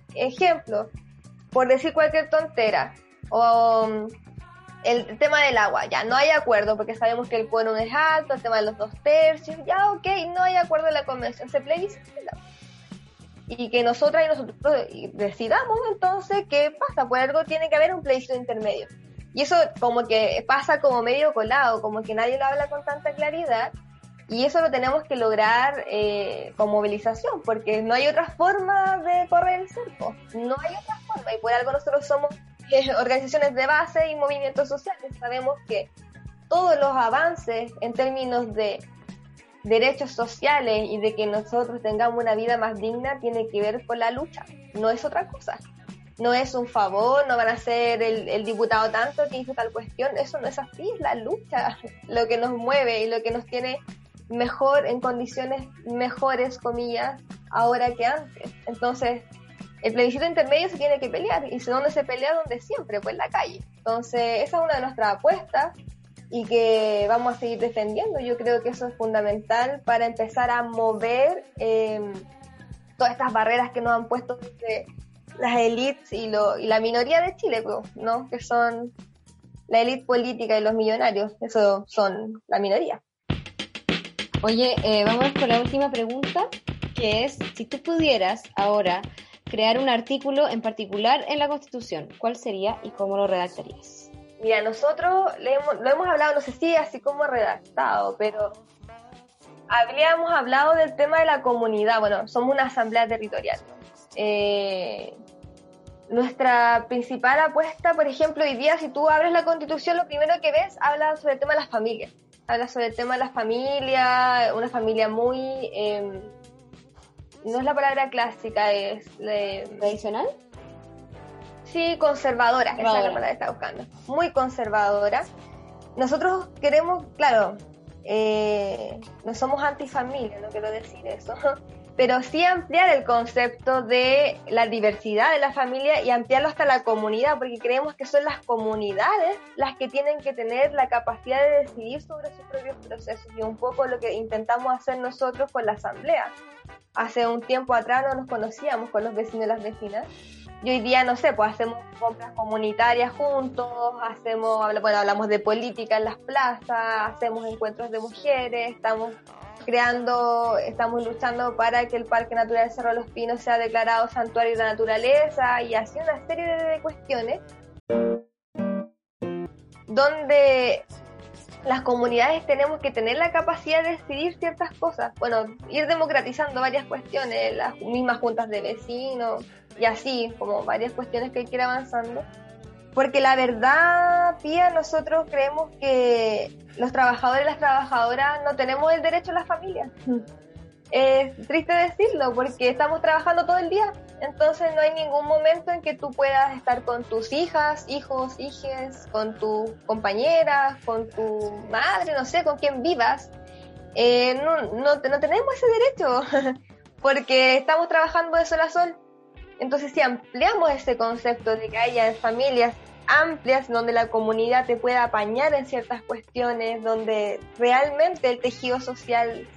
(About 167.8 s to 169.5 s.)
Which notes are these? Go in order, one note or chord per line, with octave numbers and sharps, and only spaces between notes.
G3 A#3 F4 A#4 D5
G3 A#3 D#4
F3 C4 F4 C5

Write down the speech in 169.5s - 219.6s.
donde las comunidades tenemos que tener la capacidad de decidir ciertas cosas. Bueno, ir democratizando varias cuestiones, las mismas juntas de vecinos y así, como varias cuestiones que hay que ir avanzando. Porque la verdad, Pía, nosotros creemos que los trabajadores y las trabajadoras no tenemos el derecho a la familia. Es triste decirlo porque estamos trabajando todo el día, entonces no hay ningún momento en que tú puedas estar con tus hijas, hijos, hijes, con tus compañeras, con tu madre, no sé, con quien vivas. Eh, no, no, no tenemos ese derecho porque estamos trabajando de sol a sol. Entonces si ampliamos ese concepto de que haya familias amplias donde la comunidad te pueda apañar en ciertas cuestiones, donde realmente el tejido social